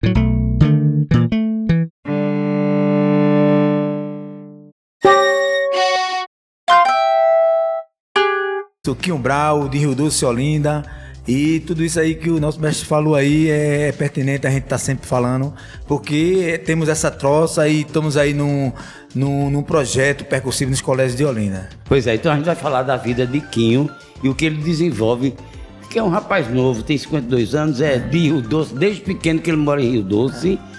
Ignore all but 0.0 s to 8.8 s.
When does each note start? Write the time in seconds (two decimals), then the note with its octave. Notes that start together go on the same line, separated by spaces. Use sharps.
0.03 A2 F#3
0.15 B1 A3
0.60 D3 D#3 G3 A3
1.11 A#2 E3
1.32 A3
1.69 E3
2.05 D3 G3
5.05 G4 C#5 A#6
5.75 F#4
6.68 F5 C6 F#6 G6
6.85 E5 G5
8.16 G4 G#4 F#6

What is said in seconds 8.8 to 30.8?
Sou Quinho Brau, de Rio Doce, Olinda. E tudo isso aí que o nosso mestre falou aí é pertinente a gente tá sempre falando, porque temos essa troça e estamos aí num, num, num projeto percussivo nos colégios de Olinda. Pois é, então a gente vai falar da vida de Quinho e o que ele desenvolve, que é um rapaz novo, tem 52 anos, é de Rio Doce, desde pequeno que ele mora em Rio Doce,